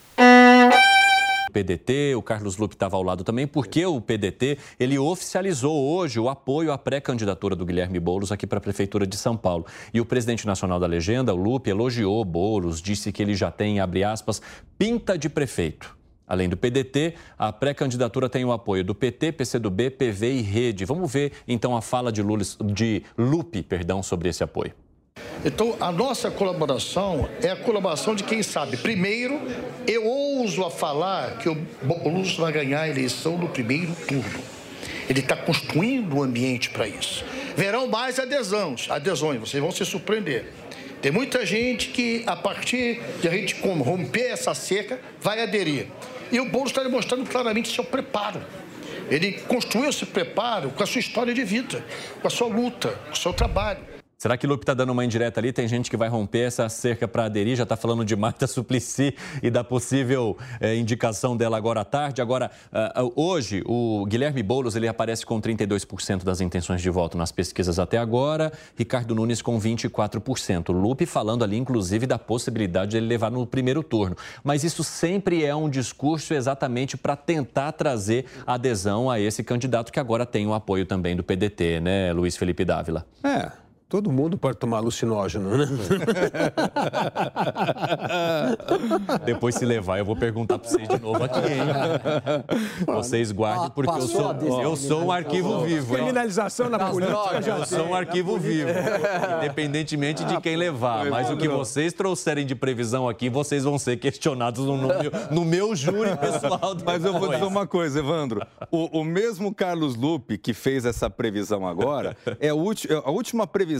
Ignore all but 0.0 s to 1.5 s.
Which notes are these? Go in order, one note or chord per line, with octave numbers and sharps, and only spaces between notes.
B3
G5